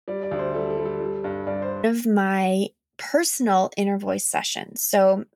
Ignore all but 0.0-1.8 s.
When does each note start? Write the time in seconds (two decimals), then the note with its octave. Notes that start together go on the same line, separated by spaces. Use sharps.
0.08 G3 D5
0.23 D5
0.31 D2
0.39 C5
0.54 G3 A4
0.70 A4
0.78 G3
0.85 A4
1.00 G3
1.24 G2
1.47 G2 D5
1.62 C5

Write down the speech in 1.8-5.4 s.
of my personal inner voice sessions. So